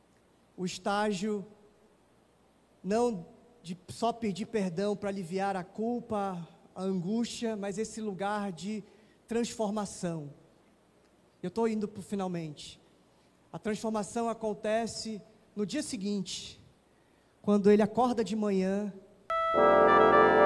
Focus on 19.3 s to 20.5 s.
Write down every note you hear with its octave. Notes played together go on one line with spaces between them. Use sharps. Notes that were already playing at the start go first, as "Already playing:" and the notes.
Already playing: E5
F2 D3 G3 A#3 E4
D5
E5
D5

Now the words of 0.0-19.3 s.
O estágio não de só pedir perdão para aliviar a culpa, a angústia, mas esse lugar de transformação. Eu estou indo para finalmente. A transformação acontece no dia seguinte, quando ele acorda de manhã,